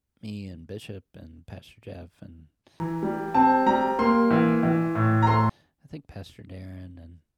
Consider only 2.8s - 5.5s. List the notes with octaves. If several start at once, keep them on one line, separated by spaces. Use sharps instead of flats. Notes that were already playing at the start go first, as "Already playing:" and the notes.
Already playing: E3 A#5
G3
C4 A5
G3 A#5
A#3 C6
E3
E3
A2
A#5
A3 C6